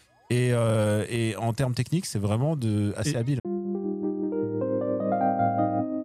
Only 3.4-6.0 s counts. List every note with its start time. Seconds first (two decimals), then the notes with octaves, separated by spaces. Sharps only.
3.45 G3 F4
3.65 G3
3.75 G4
3.84 D#4
4.03 D#4 G4
4.23 D#4
4.32 A#4
4.43 A2
4.61 C4 C5
4.81 C4 D5
5.00 G3 D#5
5.12 F5
5.21 C4 G5
5.39 A2 F5
5.58 D#4 D#5
5.79 C4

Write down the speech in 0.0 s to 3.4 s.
Et, euh, et en termes techniques, c'est vraiment de, assez Et- habile.